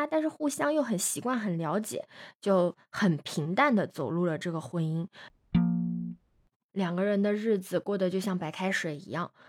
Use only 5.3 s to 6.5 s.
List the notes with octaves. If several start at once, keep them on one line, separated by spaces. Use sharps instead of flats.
F3 A#3